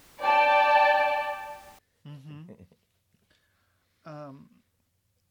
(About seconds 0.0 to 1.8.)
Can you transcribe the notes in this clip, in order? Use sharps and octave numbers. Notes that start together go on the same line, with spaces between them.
D5 G5 A5